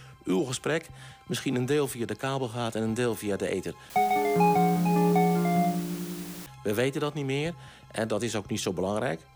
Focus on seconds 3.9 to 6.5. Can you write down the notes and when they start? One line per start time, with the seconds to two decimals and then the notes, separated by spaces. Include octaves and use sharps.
3.96 G#3 F#5
4.11 D4 F#5
4.25 F5
4.35 F3 G#5
4.55 F3 F#5
4.75 G#3
4.85 G#5
4.95 D4
5.15 D4 F#5
5.35 F4
5.45 F5
5.55 F#3